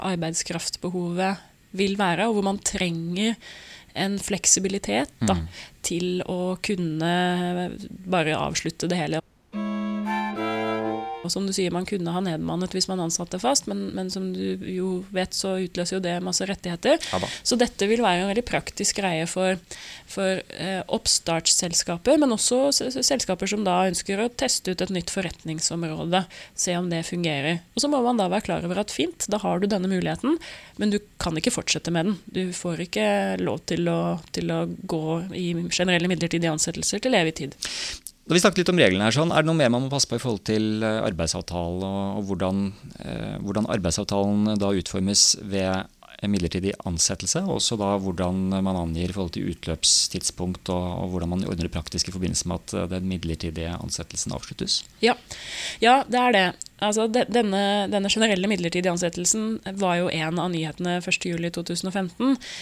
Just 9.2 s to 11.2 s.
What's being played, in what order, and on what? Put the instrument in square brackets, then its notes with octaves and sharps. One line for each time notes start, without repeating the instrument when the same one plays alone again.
[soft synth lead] G#3 [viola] E4 C#5
[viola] F4 G5 [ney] A5
[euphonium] A2 [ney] E4 [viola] F5 G5 [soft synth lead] E6
[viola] F4 A#4 [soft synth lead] G5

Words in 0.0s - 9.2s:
arbeidskraftbehovet vil være, og hvor man trenger en fleksibilitet da, mm til å kunne bare avslutte det hele.